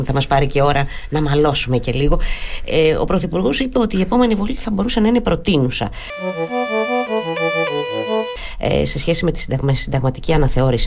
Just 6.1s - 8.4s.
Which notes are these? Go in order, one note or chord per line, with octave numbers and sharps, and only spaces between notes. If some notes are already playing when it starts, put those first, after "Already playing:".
Already playing: D5
F#3
E3
B3 D5
A3
B3
A3 B4
E3
E3 D5
E3
D3 B4
A2
A3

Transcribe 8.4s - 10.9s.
ε, σε σχέση με τη συνταγματική αναθεώρηση.